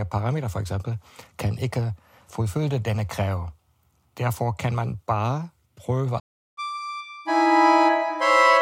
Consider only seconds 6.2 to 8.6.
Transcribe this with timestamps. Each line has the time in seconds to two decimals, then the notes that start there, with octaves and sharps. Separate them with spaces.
6.58 D6
7.27 D#4 E4 G#5 B5
8.21 C5 C#5 E5 B5 C6